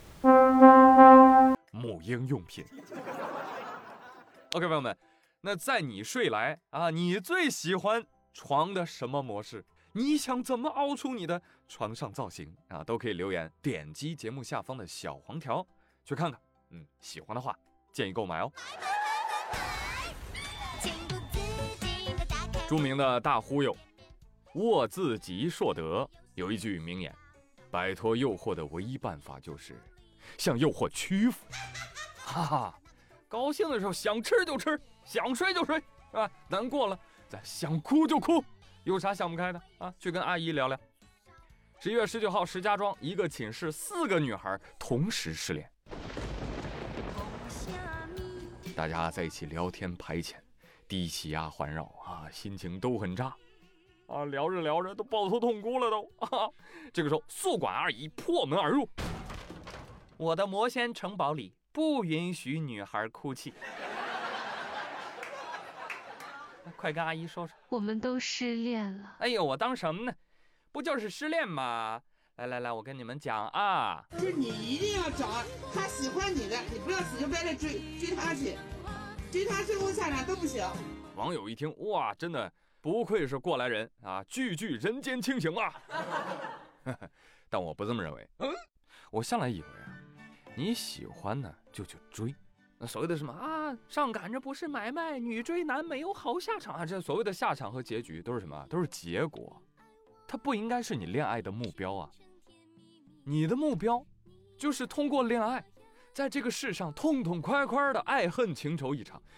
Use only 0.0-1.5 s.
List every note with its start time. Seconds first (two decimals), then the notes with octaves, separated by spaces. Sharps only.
0.25 C4
0.61 C4
0.97 C4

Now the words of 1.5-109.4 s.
母婴用品。OK，朋友们，那在你睡来啊，你最喜欢床的什么模式？你想怎么凹出你的床上造型啊？都可以留言，点击节目下方的小黄条去看看。嗯，喜欢的话建议购买哦。著名的大忽悠。沃自己硕德有一句名言：摆脱诱惑的唯一办法就是向诱惑屈服。哈哈，高兴的时候想吃就吃，想睡就睡，是吧？难过了再想哭就哭，有啥想不开的啊？去跟阿姨聊聊。十一月十九号，石家庄一个寝室四个女孩同时失联，大家在一起聊天排遣，低气压环绕啊，心情都很差。啊，聊着聊着都抱头痛哭了都啊！这个时候，宿管阿姨破门而入。我的魔仙城堡里不允许女孩哭泣。快跟阿姨说说，我们都失恋了。哎呦，我当什么呢？不就是失恋吗？来来来，我跟你们讲啊，就你一定要找他喜欢你的，你不要死乞白赖追追他去，追他追后下场都不行。网友一听，哇，真的。不愧是过来人啊，句句人间清醒啊！但我不这么认为。嗯，我向来以为啊，你喜欢呢就去追。那所谓的什么啊，上赶着不是买卖，女追男没有好下场啊，这所谓的下场和结局都是什么？都是结果。它不应该是你恋爱的目标啊！你的目标就是通过恋爱，在这个世上痛痛快快的爱恨情仇一场，